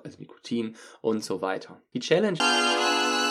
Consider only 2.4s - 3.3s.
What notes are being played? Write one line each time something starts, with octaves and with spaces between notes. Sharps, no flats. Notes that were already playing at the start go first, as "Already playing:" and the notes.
Already playing: B3 D4 F4 G#4 F6 G6
E6 F#6